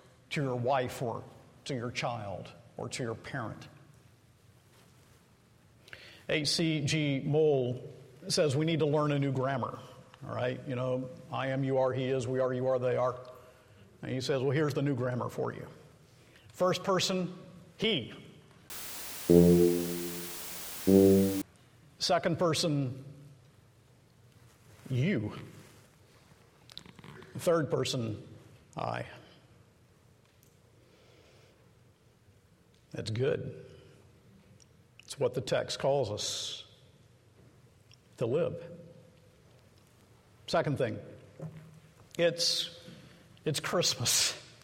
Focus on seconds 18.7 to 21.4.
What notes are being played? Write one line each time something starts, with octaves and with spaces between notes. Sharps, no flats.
F2
G2